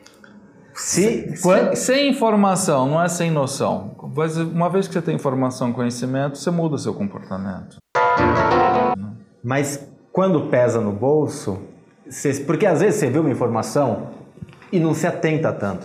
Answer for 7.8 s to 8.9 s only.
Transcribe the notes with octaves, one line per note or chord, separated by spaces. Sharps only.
B4 C#5 D#5 F5 A5
E2 A#2 D4 B4
A4 A#4 C#5 E5
B3 C4 F4 F#4 A#4
A3 B3